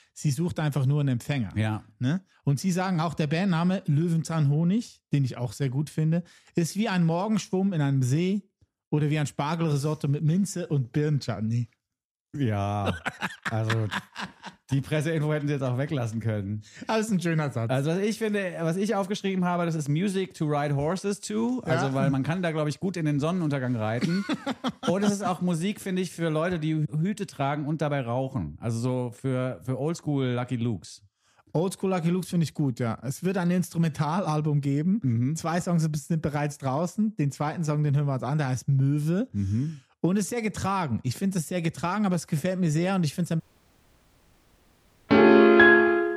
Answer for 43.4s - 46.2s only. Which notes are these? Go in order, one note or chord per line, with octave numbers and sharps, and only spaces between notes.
A3 C#4 F4 G4 G#4
G#6